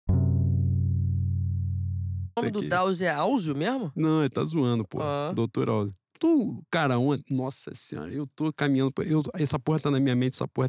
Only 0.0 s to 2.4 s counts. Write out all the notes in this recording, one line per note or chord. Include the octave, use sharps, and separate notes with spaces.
F#2 C3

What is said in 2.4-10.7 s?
nome aqui. do Drauzio é Áuzio mesmo? Não, ele tá zoando, pô. Ah. Doutor. Tu, cara, on... nossa senhora, eu tô caminhando. Eu, essa porra tá na minha mente, essa porra